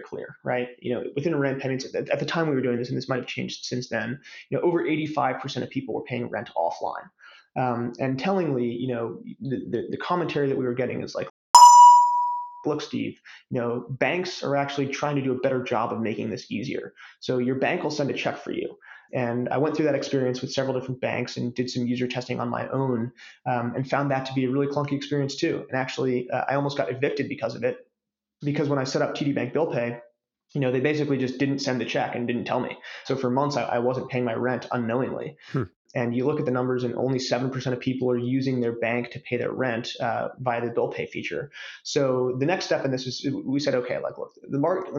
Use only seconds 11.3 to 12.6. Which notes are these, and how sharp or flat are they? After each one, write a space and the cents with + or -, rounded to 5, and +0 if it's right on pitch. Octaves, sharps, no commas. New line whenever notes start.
B5 -25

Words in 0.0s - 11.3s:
clear, right? You know, within rent payments at, at the time we were doing this, and this might have changed since then. You know, over 85% of people were paying rent offline. Um, and tellingly, you know, the, the, the, commentary that we were getting is like,